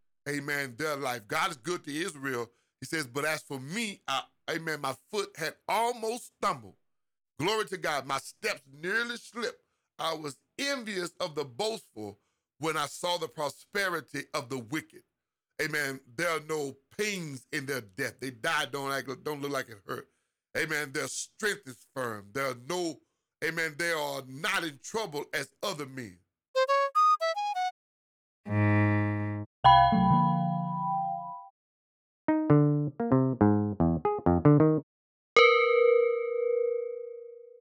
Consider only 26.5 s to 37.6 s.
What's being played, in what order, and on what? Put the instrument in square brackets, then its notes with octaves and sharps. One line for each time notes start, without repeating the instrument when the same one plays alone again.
[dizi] C5
C#5
D#6
E5
G#5
F#5
[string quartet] G#2
[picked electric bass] C2 [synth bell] F5 G5 B5
[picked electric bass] C2 F#3 A3
D3 F3 A#3
[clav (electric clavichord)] D#4
D3
A#3
C3
G#2
E2
G#4
F2
D3
D#3
[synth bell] A#4 B4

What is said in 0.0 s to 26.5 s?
amen, their life. God is good to Israel. He says, but as for me, I, amen, my foot had almost stumbled. Glory to God. My steps nearly slipped. I was envious of the boastful when I saw the prosperity of the wicked. Amen. There are no pains in their death. They die, don't act, don't look like it hurt. Amen. Their strength is firm. There are no, amen, they are not in trouble as other men,